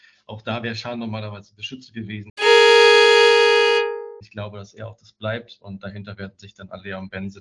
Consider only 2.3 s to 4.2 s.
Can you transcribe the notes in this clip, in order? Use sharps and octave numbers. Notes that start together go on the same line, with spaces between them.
G#4 A#4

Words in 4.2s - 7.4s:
Ich glaube, dass er auch das bleibt und dahinter werden sich dann Aller und Benze